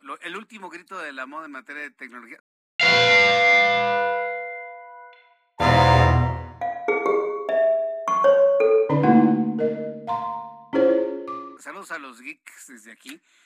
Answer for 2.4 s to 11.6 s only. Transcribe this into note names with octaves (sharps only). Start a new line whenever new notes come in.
B4 F5
E2 G#2 B2 G3 B3 C5 F5 A#5
F5
G#4
G4
E5
C#6
C#5
A4
D3 C#4 D#4 D5 B5
A3 A#3 D#4 E4 F#4 F#5
A#4 D#5
F5 A#5 C6
C#4 E4 F4 G#4 C5 C#5
D6